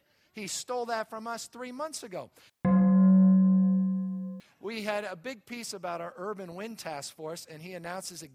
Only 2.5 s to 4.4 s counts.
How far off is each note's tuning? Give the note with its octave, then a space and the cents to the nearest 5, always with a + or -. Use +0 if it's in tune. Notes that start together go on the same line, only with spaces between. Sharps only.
F#3 +35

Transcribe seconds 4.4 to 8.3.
We had a big piece about our urban wind task force, and he announces it